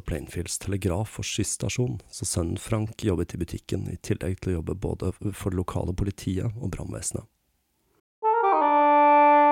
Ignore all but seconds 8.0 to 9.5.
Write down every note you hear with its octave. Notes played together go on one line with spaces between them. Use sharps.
A4
A#4
G4
D#4
D4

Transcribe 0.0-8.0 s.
Plainfields telegraf- og skysstasjon, så sønnen Frank jobbet i butikken, i tillegg til å jobbe både for det lokale politiet og brannvesenet.